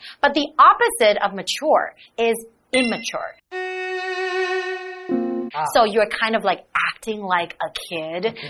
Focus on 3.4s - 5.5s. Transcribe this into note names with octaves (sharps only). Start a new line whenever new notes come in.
F#4
A#3 C4 F4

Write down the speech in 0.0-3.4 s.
But the opposite of mature is immature.